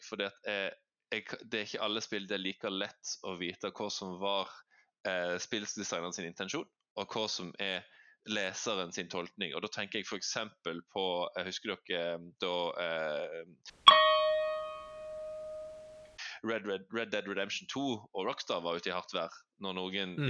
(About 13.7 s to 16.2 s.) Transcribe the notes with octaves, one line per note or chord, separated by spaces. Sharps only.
D#5 C#6